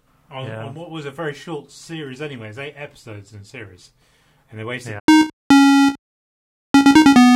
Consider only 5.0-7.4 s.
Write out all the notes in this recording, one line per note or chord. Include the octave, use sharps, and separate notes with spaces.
D#4
C#4
C#4
C#4
D#4
C#4
B3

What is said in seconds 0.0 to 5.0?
yeah. on, Yeah. on what was a very short series, anyways, eight episodes in the series, and they wasted Yeah.